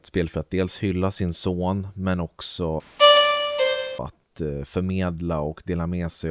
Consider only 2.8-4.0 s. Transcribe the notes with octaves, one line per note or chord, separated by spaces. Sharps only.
D5
C5